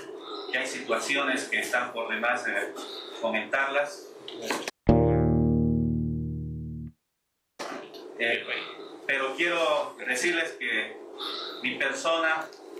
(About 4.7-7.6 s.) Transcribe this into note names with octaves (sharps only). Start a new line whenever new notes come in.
D#2 A#2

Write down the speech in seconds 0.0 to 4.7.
que hay situaciones que están por demás comentarlas,